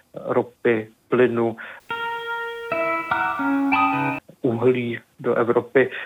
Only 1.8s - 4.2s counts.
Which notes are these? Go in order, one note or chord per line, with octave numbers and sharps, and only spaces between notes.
A#4
E4 E5
F#5 A#5 D6 F6 F#6
C#4
G5 A5 B5 C6 D#6
C#3 D#4 B4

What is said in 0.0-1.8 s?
ropy, plynu,